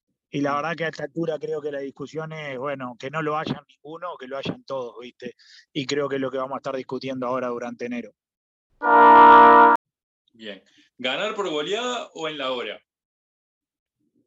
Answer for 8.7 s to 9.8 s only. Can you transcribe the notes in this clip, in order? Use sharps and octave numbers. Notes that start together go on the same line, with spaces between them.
A#3 D4 E4 A#4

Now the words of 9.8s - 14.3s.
Bien. ¿Ganar por goleada o en la hora?